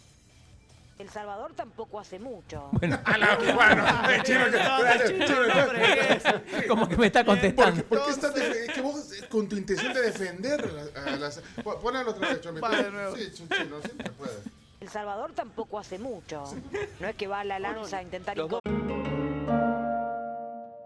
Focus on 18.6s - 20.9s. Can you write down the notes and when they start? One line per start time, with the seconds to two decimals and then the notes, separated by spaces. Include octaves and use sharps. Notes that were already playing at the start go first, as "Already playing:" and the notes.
18.66 D2 G#3 A#3
18.88 C#4 C5
19.05 D3 C#4 C#5
19.48 A#3 D5 F5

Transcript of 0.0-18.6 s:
El Salvador tampoco hace mucho. Bueno, bueno, chino, que- chino, Como que me está contestando. ¿Por, por qué estás que vos eh, con tu intención de defender a, a las... Pon- Ponelo otra vez, Chomito. Sí, chino, siempre puedes. El Salvador tampoco hace mucho. No es que va a la lanza a intentar Los dos.